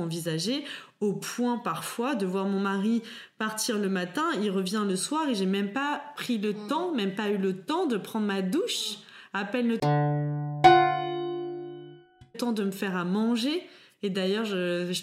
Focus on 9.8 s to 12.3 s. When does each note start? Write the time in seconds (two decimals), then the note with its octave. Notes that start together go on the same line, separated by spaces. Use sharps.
9.82 D3
10.64 F4 F#5